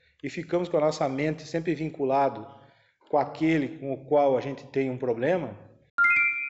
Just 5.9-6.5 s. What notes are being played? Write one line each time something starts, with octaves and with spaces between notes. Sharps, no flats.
F6
C7
D#7
D7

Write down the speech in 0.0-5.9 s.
e ficamos com a nossa mente sempre vinculado com aquele com o qual a gente tem um problema,